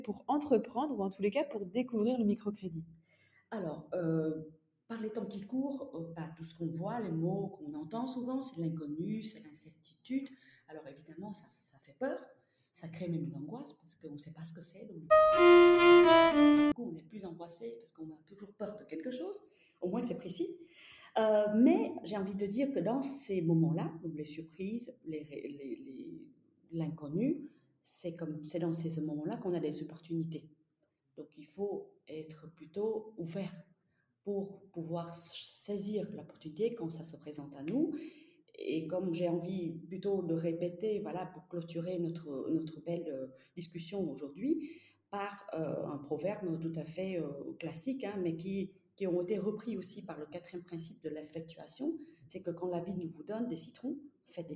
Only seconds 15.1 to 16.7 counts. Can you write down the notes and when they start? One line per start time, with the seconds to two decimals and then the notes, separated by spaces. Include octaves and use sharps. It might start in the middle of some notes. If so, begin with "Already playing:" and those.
Already playing: D#5
15.35 F4
15.78 F4
16.07 E4
16.35 D4